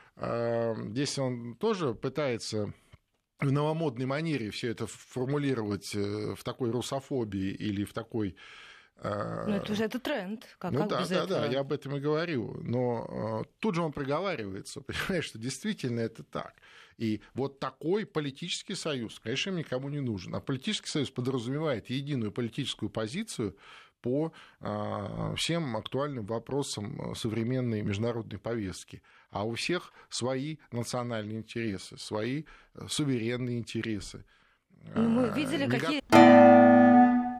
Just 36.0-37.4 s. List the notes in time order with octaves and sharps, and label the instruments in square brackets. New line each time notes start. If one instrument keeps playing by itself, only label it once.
[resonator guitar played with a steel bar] A2 D5 [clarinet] B3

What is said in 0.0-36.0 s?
э, здесь он тоже пытается в новомодной манере все это формулировать в такой русофобии или в такой ну, это уже это тренд. Как, ну как да, без да, этого? да, я об этом и говорю. Но э, тут же он проговаривается, понимаешь, что действительно это так. И вот такой политический союз, конечно, никому не нужен. А политический союз подразумевает единую политическую позицию по э, всем актуальным вопросам современной международной повестки. А у всех свои национальные интересы, свои э, суверенные интересы. Ну, мы видели, не какие...